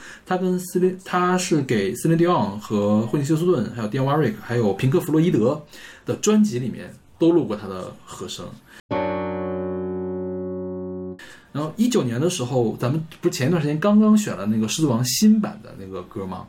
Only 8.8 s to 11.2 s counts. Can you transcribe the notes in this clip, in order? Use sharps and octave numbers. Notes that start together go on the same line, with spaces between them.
F#2 F#3 D4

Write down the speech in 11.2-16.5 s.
然后一九年的时候，咱们不是前一段时间刚刚选了那个《狮子王》新版的那个歌吗？